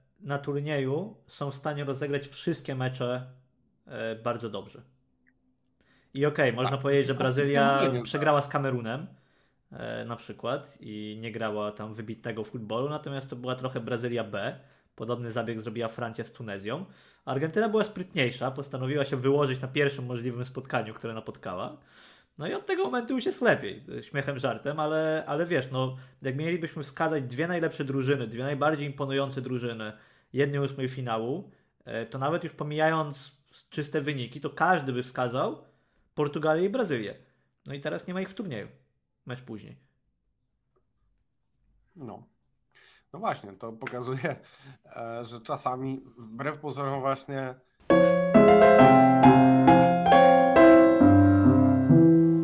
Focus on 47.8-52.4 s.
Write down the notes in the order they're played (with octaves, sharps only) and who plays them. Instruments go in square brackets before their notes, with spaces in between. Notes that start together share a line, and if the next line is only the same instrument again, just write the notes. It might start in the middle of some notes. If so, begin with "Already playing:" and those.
[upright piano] F3 [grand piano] C#5
[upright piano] G#3 [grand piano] E5
[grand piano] F5
C5 E5
[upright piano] C3 [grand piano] E5 G5
[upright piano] C3 [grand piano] F5 G#5
[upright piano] F3 [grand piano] F5 G#5
[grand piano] G5
[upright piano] C4 [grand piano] C#5 F5
[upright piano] E4 [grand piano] C5 E5
[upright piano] G2
C3
E3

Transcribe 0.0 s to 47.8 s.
na turnieju są w stanie rozegrać wszystkie mecze e, bardzo dobrze. I okej, okay, można tak. powiedzieć, że Brazylia przegrała z Kamerunem e, na przykład i nie grała tam wybitnego futbolu, natomiast to była trochę Brazylia B. Podobny zabieg zrobiła Francja z Tunezją. Argentyna była sprytniejsza, postanowiła się wyłożyć na pierwszym możliwym spotkaniu, które napotkała. No i od tego momentu już jest lepiej, śmiechem, żartem, ale, ale wiesz, no, jak mielibyśmy wskazać dwie najlepsze drużyny, dwie najbardziej imponujące drużyny jednej ósmej finału, e, to nawet już pomijając czyste wyniki, to każdy by wskazał Portugalię i Brazylię. No i teraz nie ma ich w turnieju. Mecz później. No. No właśnie, to pokazuje, e, że czasami wbrew pozorom właśnie